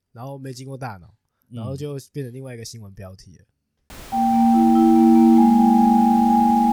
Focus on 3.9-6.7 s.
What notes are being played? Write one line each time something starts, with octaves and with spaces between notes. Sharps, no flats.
A#3 G5
A#3
E4
E4
A#3
A#3
G#3 G#5
E4 G5
G#3 G#5
G#3 G5
G#3
G#5
G#3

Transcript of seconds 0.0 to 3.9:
然后没经过大脑，然后就变成另外一个新闻标题了。